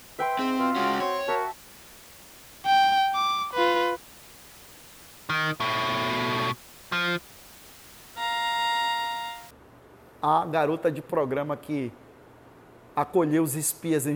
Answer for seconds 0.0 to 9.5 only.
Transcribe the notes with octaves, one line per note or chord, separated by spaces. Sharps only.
B4 E5 G5 C6
G#2 C4
B2 F4
G#3 C#4 F#4
C4 C#5
F#4 A#4 E5 A5
G5
D6
F4 B4
D#3
B2 A3
F3
F5 A#5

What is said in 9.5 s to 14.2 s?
a garota de programa que acolheu os espias em